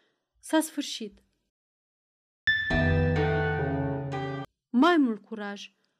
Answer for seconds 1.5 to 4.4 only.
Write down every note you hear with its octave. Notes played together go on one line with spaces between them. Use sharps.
A6
F2 D#3 B3 D#4 G4 E5
A2 A3 D#4 F#5
C#3
E2 G4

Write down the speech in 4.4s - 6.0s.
Mai mult curaj.